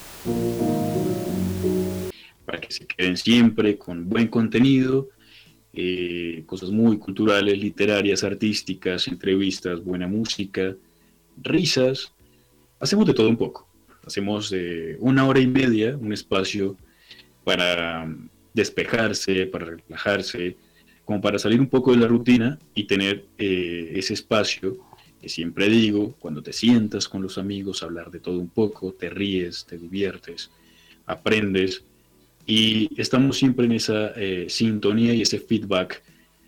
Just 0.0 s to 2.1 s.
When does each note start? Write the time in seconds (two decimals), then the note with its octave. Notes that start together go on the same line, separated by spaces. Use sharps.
0.25 A#1 A#2 A#3
0.59 G#2 D#3 A#3 D#4
0.94 A#2 F#3 D#4
1.28 F#1 F#2 F#3 D#4
1.62 F#2 F#3 D#4 G#4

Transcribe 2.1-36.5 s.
para que se queden siempre con buen contenido, eh, cosas muy culturales, literarias, artísticas, entrevistas, buena música, risas. Hacemos de todo un poco. Hacemos de una hora y media un espacio para despejarse, para relajarse, como para salir un poco de la rutina y tener eh, ese espacio que siempre digo, cuando te sientas con los amigos, hablar de todo un poco, te ríes, te diviertes, aprendes y estamos siempre en esa eh, sintonía y ese feedback